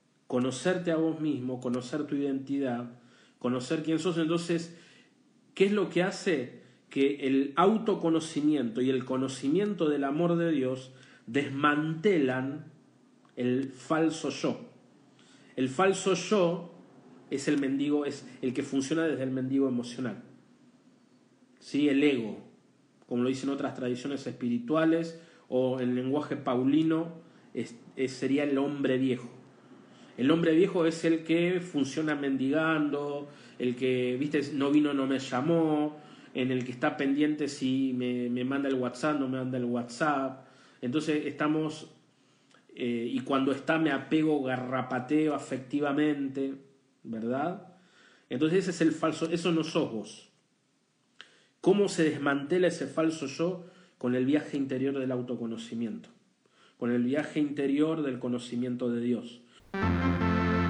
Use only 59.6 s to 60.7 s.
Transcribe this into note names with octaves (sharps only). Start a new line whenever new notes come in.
G3
F2 A3
C4
F2 A3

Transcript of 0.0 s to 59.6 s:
conocerte a vos mismo, conocer tu identidad, conocer quién sos. Entonces, ¿qué es lo que hace que el autoconocimiento y el conocimiento del amor de Dios desmantelan el falso yo? El falso yo es el mendigo, es el que funciona desde el mendigo emocional. ¿Sí? El ego, como lo dicen otras tradiciones espirituales, o en lenguaje paulino, sería el hombre viejo. El hombre viejo es el que funciona mendigando, el que, viste, no vino, no me llamó, en el que está pendiente si me, manda el WhatsApp, no me manda el WhatsApp. Entonces estamos, eh, y cuando está me apego, garrapateo afectivamente, ¿verdad? Entonces ese es el falso, eso no sos vos. ¿Cómo se desmantela ese falso yo? Con el viaje interior del autoconocimiento, con el viaje interior del conocimiento de Dios.